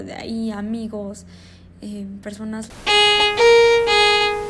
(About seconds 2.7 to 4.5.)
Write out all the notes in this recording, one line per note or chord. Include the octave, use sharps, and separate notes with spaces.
G#4
A#4
G#4